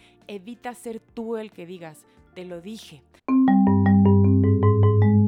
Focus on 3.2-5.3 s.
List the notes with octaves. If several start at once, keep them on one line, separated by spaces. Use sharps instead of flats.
C4
G3
G2
G3
G2
C4
G#2
G#2
G#2
G#3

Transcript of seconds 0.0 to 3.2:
evita ser tú el que digas, te lo dije,